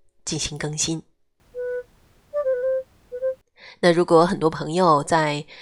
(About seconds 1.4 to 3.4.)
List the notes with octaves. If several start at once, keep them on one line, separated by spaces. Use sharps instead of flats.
B4
D5
C5
B4
C5
B4
C5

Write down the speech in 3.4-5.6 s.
那如果很多朋友在